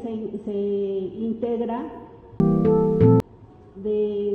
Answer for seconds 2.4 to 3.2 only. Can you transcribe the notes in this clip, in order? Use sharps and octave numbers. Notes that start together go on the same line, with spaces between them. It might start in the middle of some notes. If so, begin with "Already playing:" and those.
Already playing: E3 G3 A#3 G4
A4
A#2 F3 A3 C4 A4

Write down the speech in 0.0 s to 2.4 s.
se, se integra